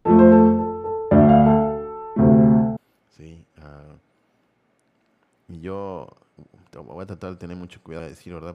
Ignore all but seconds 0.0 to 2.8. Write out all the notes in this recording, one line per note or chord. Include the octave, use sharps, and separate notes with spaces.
F2 F3 A3 A4
C5
A4
A4
A4
D2 D3 A3 D5
F5
A4
D2 C3 A3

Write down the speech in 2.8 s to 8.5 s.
¿sí? Uh, y yo voy a tratar de tener mucho cuidado de decir, ¿verdad?